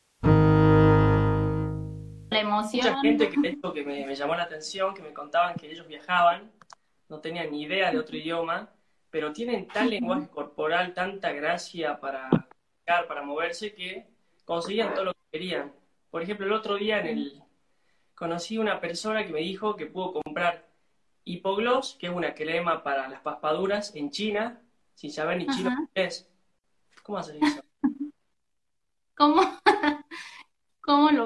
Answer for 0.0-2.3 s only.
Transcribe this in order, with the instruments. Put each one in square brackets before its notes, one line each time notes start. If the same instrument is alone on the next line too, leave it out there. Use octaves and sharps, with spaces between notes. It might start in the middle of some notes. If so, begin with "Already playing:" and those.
[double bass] G#1 D#3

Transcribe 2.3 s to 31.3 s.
la emoción. Mucha gente que, que me, me, llamó la atención, que me contaban que ellos viajaban, no tenían ni idea de otro idioma, pero tienen tal lenguaje corporal, tanta gracia para para moverse, que conseguían todo lo que querían. Por ejemplo, el otro día en el, conocí una persona que me dijo que pudo comprar Hipogloss, que es una crema para las paspaduras en China, sin saber ni chino qué es. ¿Cómo haces eso? ¿Cómo? ¿Cómo lo